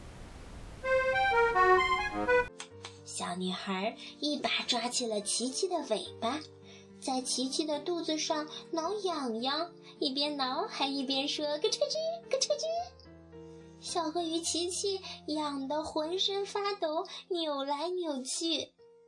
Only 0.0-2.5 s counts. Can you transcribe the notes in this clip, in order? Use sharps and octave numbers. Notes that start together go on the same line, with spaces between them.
C5
G5
A#4
F#4
C6
G#5
G#2
B4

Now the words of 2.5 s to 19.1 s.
小女孩一把抓起了琪琪的尾巴，在琪琪的肚子上挠痒痒，一边挠还一边说：“咯吱吱，咯吱吱。”小鳄鱼琪琪痒得浑身发抖，扭来扭去。